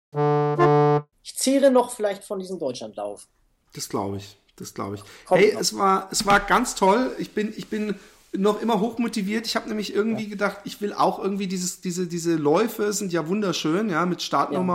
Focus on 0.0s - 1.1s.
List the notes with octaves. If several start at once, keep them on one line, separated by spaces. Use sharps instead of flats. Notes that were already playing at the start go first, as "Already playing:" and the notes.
D3
D3 F4